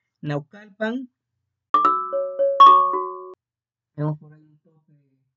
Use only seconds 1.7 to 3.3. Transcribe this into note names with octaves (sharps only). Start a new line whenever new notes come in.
D6
F#4 E6
C#5
C#5
C#6
F#4 D6
F#4